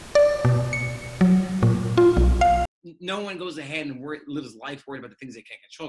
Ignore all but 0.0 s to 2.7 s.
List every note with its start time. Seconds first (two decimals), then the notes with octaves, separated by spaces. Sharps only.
0.15 D5
0.45 B2
0.73 C#7
1.21 F#3
1.63 A#2
1.98 F4
2.17 B1
2.41 F5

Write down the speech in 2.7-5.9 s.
no one goes ahead and worry, lives life worried about the things they can't control